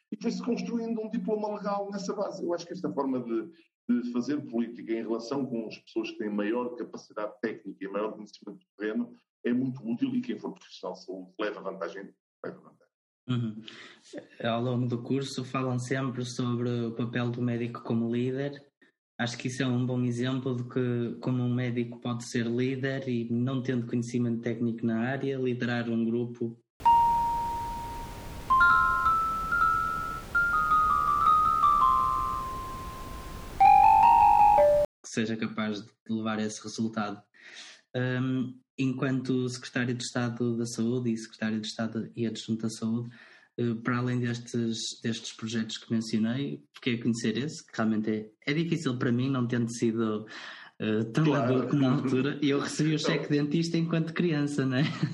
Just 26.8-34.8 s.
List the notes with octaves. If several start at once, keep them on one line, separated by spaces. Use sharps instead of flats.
A#5
C6
F6
E6
E6
F6
E6
F6
D#6
D#6
D6
D6
E6
D#6
E6
D6
C6
G5
G#5
A5
A#5
G#5
G#5
D5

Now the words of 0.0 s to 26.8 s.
e foi-se construindo um diploma legal nessa base. Eu acho que esta forma de, de fazer política em relação com as pessoas que têm maior capacidade técnica e maior conhecimento do terreno é muito útil e quem for profissional de saúde leva vantagem. Leva vantagem. Uhum. Ao longo do curso falam sempre sobre o papel do médico como líder. Acho que isso é um bom exemplo de que, como um médico pode ser líder e, não tendo conhecimento técnico na área, liderar um grupo